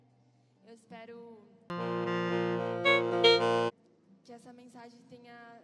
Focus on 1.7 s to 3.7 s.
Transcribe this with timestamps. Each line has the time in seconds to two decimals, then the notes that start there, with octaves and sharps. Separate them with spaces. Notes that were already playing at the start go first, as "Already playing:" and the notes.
Already playing: F3
1.78 A#2
2.05 F3
2.31 A#2
2.58 F3
2.83 A#2 C#5
3.10 F3
3.23 A#4
3.37 A#2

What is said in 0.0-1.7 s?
Eu espero